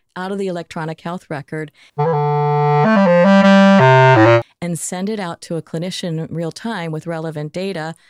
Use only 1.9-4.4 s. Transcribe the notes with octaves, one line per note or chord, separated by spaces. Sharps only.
D3
E3
D3
A3
G3
F3
G3
G3
C3
A2
A#2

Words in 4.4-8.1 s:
and send it out to a clinician in real time with relevant data